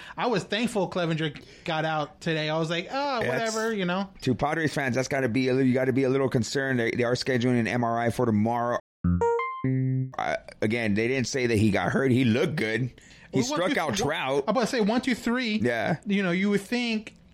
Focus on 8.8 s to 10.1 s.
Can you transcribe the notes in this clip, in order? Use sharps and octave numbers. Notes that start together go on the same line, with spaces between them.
F2
A#4
C6
C3